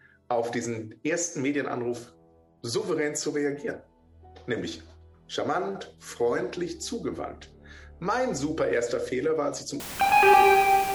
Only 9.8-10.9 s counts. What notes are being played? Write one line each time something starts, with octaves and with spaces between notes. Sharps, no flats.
G5
G#5
G4
G5